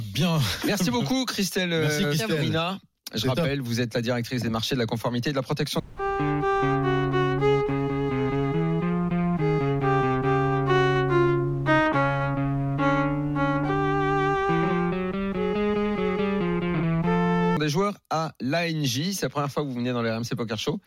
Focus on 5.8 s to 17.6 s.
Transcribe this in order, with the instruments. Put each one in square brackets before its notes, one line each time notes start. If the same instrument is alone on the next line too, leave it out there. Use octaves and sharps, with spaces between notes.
[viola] G4
[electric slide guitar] D3
[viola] G4
[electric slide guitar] C#3
[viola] F#4
F#4
G#4
[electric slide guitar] C#3 [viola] G#4
[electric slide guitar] C#3
C3
C#3
E3
F3
F3
[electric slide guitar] D#3 [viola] G#4
[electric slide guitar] C#3
[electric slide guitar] C#3 [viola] G4
[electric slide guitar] C3
[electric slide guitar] C#3 [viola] G4
[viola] F#4
F4
D#4
[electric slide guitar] C#3 [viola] C#4
[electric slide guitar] C#3
[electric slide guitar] D3 [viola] C#4
[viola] C#4
G4
[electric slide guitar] E3
F#3
F3
F#3
G3
[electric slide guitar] F#3 [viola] G#4
[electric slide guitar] G#3
G#3
F#3
G3
F3
F3
D#3
E3
[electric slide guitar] F3 [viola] A4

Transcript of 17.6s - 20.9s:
des joueurs à l'ANJ. C'est la première fois que vous venez dans les RMC Poker Show.